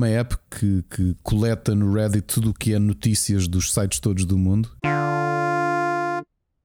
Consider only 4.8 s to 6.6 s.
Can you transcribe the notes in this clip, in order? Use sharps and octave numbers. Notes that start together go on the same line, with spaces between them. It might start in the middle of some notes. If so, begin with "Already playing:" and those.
D3 F4